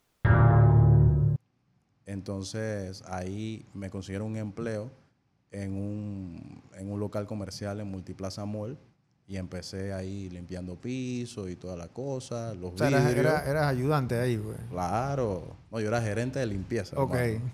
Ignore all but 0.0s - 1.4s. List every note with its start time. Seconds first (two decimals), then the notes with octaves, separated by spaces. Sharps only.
0.25 D1 A#2